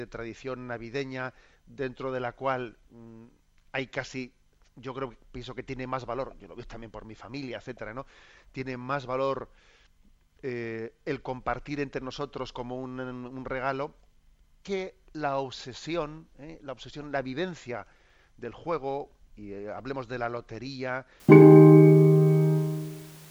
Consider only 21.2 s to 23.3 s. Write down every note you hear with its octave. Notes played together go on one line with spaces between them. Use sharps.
D#3 G4 G#4 C6 C#7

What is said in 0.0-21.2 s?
de tradición navideña dentro de la cual mm, hay casi yo creo pienso que tiene más valor, yo lo veo también por mi familia, etcétera, ¿no? Tiene más valor eh, el compartir entre nosotros como un, regalo que la obsesión, ¿eh? la obsesión, la vivencia del juego, y eh, hablemos de la lotería,